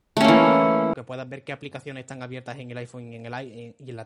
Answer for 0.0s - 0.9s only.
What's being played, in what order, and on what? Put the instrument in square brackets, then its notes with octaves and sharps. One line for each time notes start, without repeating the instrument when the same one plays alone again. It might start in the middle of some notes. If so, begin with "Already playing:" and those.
[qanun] A3
C#4
A#3
E3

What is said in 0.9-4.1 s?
que puedas ver qué aplicaciones están abiertas en el iPhone y en, el, y en la